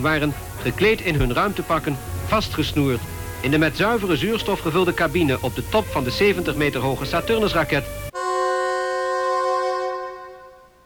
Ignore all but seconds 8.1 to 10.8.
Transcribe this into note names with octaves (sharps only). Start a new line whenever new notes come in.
F#4 C5